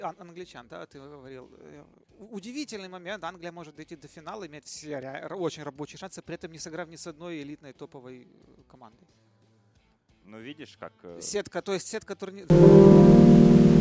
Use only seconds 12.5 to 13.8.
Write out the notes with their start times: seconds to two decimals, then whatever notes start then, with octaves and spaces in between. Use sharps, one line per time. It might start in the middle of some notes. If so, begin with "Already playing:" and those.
Already playing: D#3 F3 G3
12.63 G3
12.91 A#3